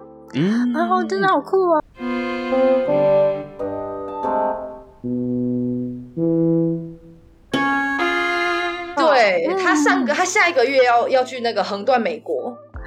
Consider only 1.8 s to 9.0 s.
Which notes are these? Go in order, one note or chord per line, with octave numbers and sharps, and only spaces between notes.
B3 F4 C5
C4
D3 G3 D4
G2 D#5
A5
C3 G#3 A3
B2
E3
C#4 C#5
F4 G#4